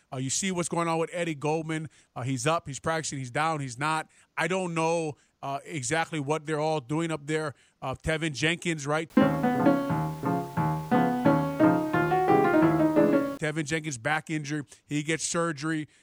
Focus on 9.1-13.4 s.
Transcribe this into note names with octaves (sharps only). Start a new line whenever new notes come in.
C4
D#2 C#4
B3
C#3 F3
C#4
D#2
C#3 F3
D#2
C#3 F3 B3
D#2 C#4
C#3 F3 D#4
D#2 F4
F#4
C#3 E3 G#3 G4
F4
D#4
D#2 E4
D#4
C#3 E3 G#3 D4
C#4